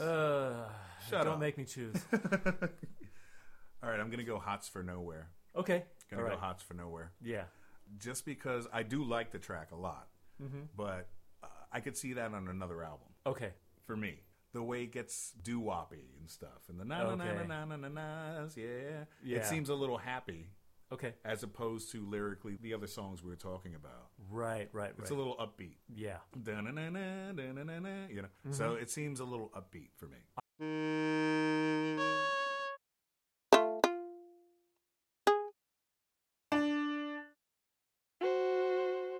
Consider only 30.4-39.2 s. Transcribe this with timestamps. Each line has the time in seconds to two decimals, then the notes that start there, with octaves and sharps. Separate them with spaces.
30.61 D#3
31.98 C#5
33.53 A3 F4
33.84 F4
35.27 G#4
36.52 D4
38.21 F#4 C5